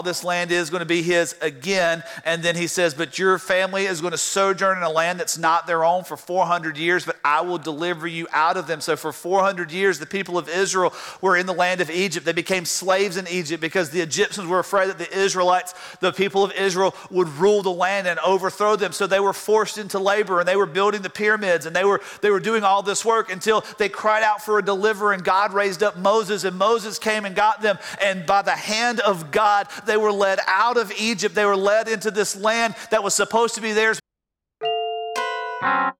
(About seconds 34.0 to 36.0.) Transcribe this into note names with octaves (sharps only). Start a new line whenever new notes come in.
A4 F5 F7
B4 C5
F#3 C4 C#4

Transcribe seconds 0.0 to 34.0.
this land is going to be his again. And then he says, But your family is going to sojourn in a land that's not their own for 400 years, but I will deliver you out of them. So for 400 years, the people of Israel were in the land of Egypt. They became slaves in Egypt because the Egyptians were afraid that the Israelites, the people of Israel, would rule the land and overthrow them. So they were forced into labor and they were building the pyramids and they were, they were doing all this work until they cried out for a deliverer and God raised up Moses Moses, and Moses came and got them. And by the hand of God, they were led out of Egypt. They were led into this land that was supposed to be theirs,